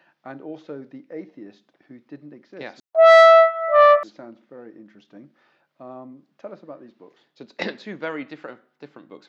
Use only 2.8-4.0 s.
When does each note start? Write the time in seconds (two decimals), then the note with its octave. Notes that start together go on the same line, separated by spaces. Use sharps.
2.97 E5
3.71 D5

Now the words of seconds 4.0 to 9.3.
which sounds very interesting. Um, tell us about these books. So two very different different books.